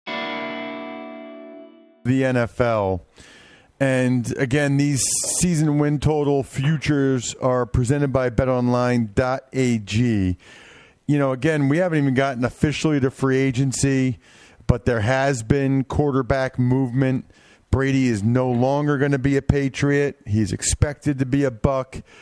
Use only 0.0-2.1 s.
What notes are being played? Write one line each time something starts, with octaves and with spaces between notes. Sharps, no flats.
A#3 D4 E4 F#4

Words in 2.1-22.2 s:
the NFL. And again, these season win total futures are presented by betonline.ag. You know, again, we haven't even gotten officially to free agency, but there has been quarterback movement. Brady is no longer going to be a Patriot. He's expected to be a Buc.